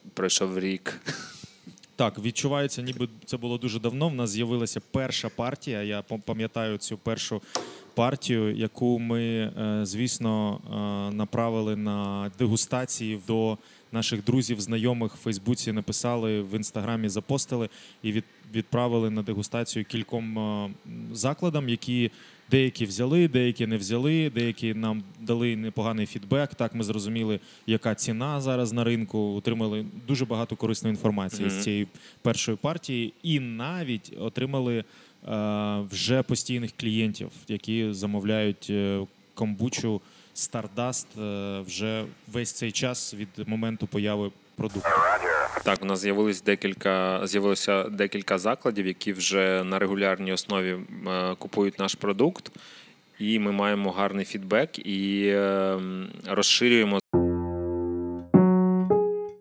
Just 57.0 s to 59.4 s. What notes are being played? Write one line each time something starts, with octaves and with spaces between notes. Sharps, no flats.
F2
F#3
G#4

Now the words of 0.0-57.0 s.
пройшов рік. Так, відчувається, ніби це було дуже давно. В нас з'явилася перша партія. Я пам- пам'ятаю цю першу партію, яку ми, е, звісно, е, направили на дегустації до наших друзів, знайомих в Фейсбуці, написали в інстаграмі, запостили і від, відправили на дегустацію кільком е, закладам, які деякі взяли, деякі не взяли, деякі нам дали непоганий фідбек. Так ми зрозуміли, яка ціна зараз на ринку. Отримали дуже багато корисної інформації з цієї першої партії, і навіть отримали е, вже постійних клієнтів, які замовляють е, комбучу Stardust е, вже весь цей час від моменту появи продукту. Так, у нас з'явилось декілька з'явилося декілька закладів, які вже на регулярній основі е, купують наш продукт. І ми маємо гарний фідбек і е, розширюємо